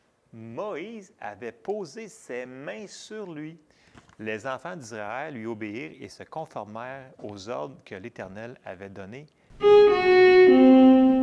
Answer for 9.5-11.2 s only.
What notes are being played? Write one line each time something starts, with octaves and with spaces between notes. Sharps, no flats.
G#4
F#4
C4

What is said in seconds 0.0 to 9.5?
Moïse avait posé ses mains sur lui. les enfants d'Israël lui obéirent et se conformèrent aux ordres que l'Éternel avait donnés